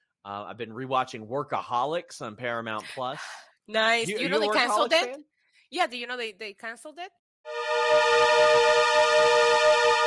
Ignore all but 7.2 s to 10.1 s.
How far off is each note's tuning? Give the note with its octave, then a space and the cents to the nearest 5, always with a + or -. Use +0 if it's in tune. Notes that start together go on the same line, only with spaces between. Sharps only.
A#4 +30 D#5 -35 A5 +0